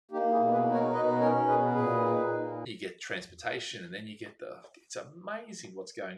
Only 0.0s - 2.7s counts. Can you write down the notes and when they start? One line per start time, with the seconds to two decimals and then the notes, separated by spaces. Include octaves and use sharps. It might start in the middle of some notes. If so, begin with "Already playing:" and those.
0.11 A#3 D#4 G4
0.31 E4 G#4
0.39 B2
0.52 G#4 B4
0.66 D#4
0.72 A#4 C#5
0.92 B2 B4 D#5
1.19 C#4 A#4 C#5
1.46 B2 G#4 B4
1.74 A#2 G#4 B4
2.00 D#4
2.28 A#2